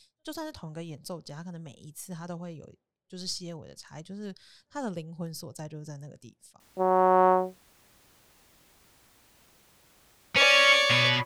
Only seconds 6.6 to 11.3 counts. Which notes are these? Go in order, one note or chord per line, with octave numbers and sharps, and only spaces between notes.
F#3
C#4 C#5 D5
B2 B4